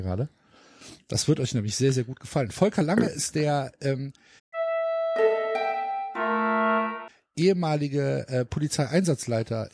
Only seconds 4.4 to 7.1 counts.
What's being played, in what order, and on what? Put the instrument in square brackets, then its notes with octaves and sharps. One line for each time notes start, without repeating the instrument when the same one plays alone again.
[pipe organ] E5
[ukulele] A4 D#5
G5
[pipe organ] A3 A#4 E5 [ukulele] F4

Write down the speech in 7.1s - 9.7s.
ehemalige äh, Polizeieinsatzleiter